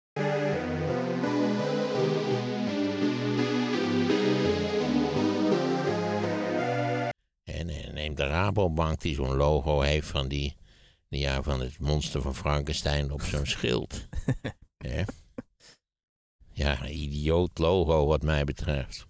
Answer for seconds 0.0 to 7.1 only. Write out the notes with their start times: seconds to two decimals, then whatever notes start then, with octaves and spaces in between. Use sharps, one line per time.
0.16 D3 G3 D4 G#4
0.52 F2 D#3 B3
0.87 C3 F3 B3
1.23 B2 G#3 D4 B4
1.59 D3 G#3 C4 B4
1.95 C3 D#3 G#3 B3 G4
2.31 B2 G#3 B3
2.67 G#2 G3 D4
3.01 B2 G#3 D4
3.37 B2 B3 D4 G#4
3.73 G#2 F3 B3 G4
4.09 C3 G3 B3 D#4 G#4
4.44 F2 D3 G#3 G#4
4.80 D#2 D3 G#3 B3
5.16 G#2 G3 B3 D#4
5.51 D3 F3 C4 G4
5.87 G#2 F3 G#3 G#4
6.23 G#2 F3 B3 D#4
6.59 B2 B3 D4 F5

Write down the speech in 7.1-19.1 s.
En, en neem de Rabobank die zo'n logo heeft van die, die ja, van het monster van Frankenstein op zo'n schild. ja. Ja, een idioot logo wat mij betreft.